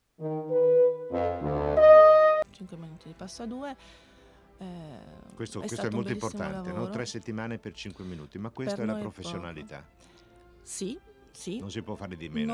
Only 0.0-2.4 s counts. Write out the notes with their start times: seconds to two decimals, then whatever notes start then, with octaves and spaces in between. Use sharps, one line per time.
0.20 D#3
0.50 B4
1.11 F2
1.41 D2
1.77 D#5